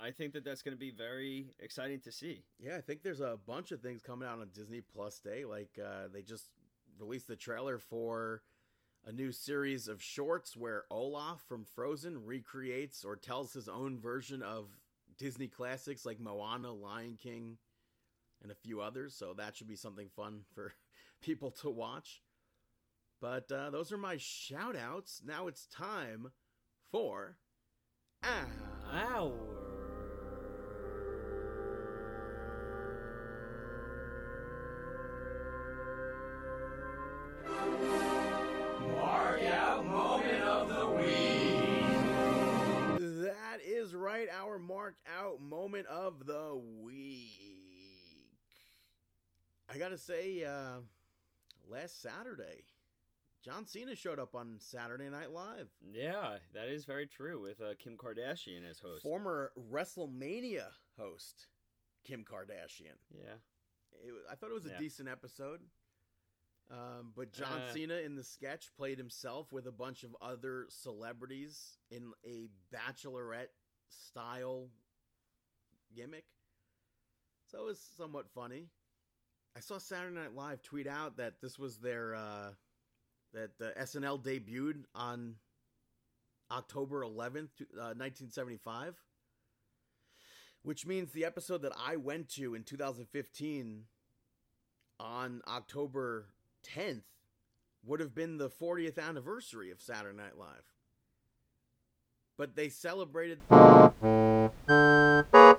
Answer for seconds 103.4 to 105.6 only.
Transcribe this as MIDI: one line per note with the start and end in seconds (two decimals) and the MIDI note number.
103.51 103.86 47
103.51 103.86 50
103.51 103.86 53
103.51 103.86 56
103.51 103.86 58
104.02 104.46 45
104.69 105.20 50
104.69 105.20 91
105.34 105.51 58
105.34 105.51 68
105.34 105.51 71
105.34 105.51 73
105.34 105.51 82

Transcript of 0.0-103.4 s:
I think that that's going to be very exciting to see. yeah, I think there's a bunch of things coming out on Disney Plus Day. Like uh, they just released the trailer for a new series of shorts where Olaf from Frozen recreates or tells his own version of Disney classics like Moana, Lion King, and a few others. So that should be something fun for people to watch. But uh, those are my shout outs. Now it's time for. Ah. Mark out moment of the week. That is right, our marked out moment of the week. I gotta say, uh, last Saturday, John Cena showed up on Saturday Night Live. Yeah, that is very true with uh, Kim Kardashian as host. Former WrestleMania host, Kim Kardashian. yeah. It, I thought it was a Yeah. decent episode. Um, but John Uh. Cena in the sketch played himself with a bunch of other celebrities in a bachelorette style gimmick. So it was somewhat funny. I saw Saturday Night Live tweet out that this was their uh, that the SNL debuted on October 11th, uh, 1975 which means the episode that I went to in 2015 on October 10th would have been the 40th anniversary of Saturday Night Live. But they celebrated